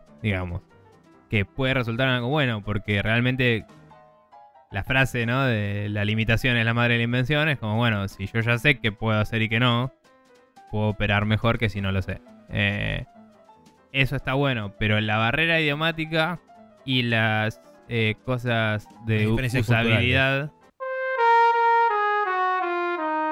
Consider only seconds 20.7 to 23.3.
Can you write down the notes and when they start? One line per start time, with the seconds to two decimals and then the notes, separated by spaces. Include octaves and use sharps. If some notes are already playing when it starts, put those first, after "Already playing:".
20.81 C5
21.17 A#4
21.54 A#4
21.90 G#4
22.26 F#4
22.62 F4
22.98 D#4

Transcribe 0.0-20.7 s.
digamos, que puede resultar en algo bueno, porque realmente la frase, ¿no? De la limitación es la madre de la invención. Es como, bueno, si yo ya sé qué puedo hacer y qué no, puedo operar mejor que si no lo sé. Eh, eso está bueno, pero la barrera idiomática y las eh, cosas de usabilidad.